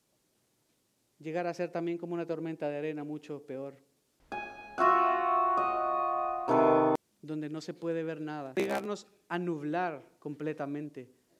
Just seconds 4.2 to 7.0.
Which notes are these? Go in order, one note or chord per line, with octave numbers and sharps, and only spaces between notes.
G#5
F4 F#4 E5 F#5
D#5
C3 D#3 A4 B4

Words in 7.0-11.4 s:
donde no se puede ver nada, llegarnos a nublar completamente